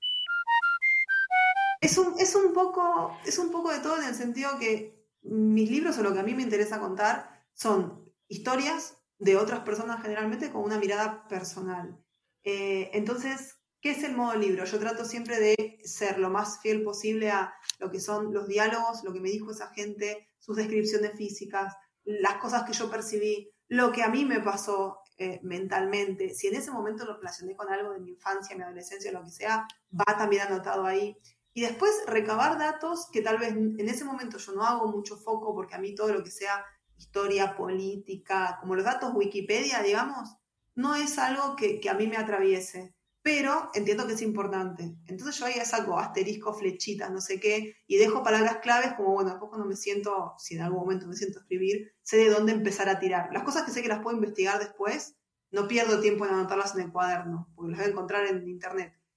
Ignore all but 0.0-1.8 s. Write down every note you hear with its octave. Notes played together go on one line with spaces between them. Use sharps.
F#7
F6
A#5
F6
C7
G6
F#5
G5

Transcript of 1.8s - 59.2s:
es un, es un poco, es un poco de todo en el sentido que mis libros o lo que a mí me interesa contar son historias de otras personas generalmente con una mirada personal. Eh, entonces, ¿qué es el modo libro? Yo trato siempre de ser lo más fiel posible a lo que son los diálogos, lo que me dijo esa gente, sus descripciones físicas, las cosas que yo percibí, lo que a mí me pasó eh, mentalmente. Si en ese momento lo relacioné con algo de mi infancia, mi adolescencia, lo que sea, va también anotado ahí. y después recabar datos que tal vez en ese momento yo no hago mucho foco porque a mí todo lo que sea historia, política, como los datos Wikipedia, digamos, no es algo que, a mí me atraviese, pero entiendo que es importante. Entonces yo ahí saco asterisco, flechitas, no sé qué, y dejo palabras claves como, bueno, después cuando me siento, si en algún momento me siento a escribir, sé de dónde empezar a tirar. Las cosas que sé que las puedo investigar después, no pierdo tiempo en anotarlas en el cuaderno, porque las voy a encontrar en internet.